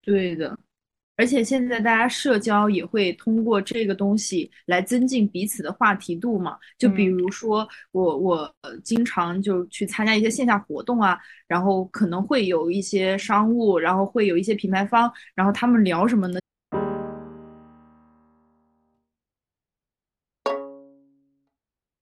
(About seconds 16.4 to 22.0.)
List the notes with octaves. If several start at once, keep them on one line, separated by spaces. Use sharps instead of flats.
D#2 G3 G#3
C#3 C#5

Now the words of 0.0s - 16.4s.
对的。而且现在大家社交也会通过这个东西来增进彼此的话题度嘛？就比如说我我经常就去参加一些线下活动啊，然后可能会有一些商务，然后会有一些品牌方，然后他们聊什么呢？